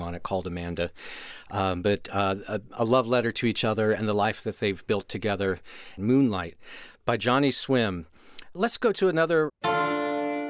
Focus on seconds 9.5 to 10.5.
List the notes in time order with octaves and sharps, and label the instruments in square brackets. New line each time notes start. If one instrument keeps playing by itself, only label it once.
[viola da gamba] D4 [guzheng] F4 A4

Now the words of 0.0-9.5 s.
on it called Amanda, um, but uh, a, a love letter to each other and the life that they've built together. Moonlight by Johnnyswim. Let's go to another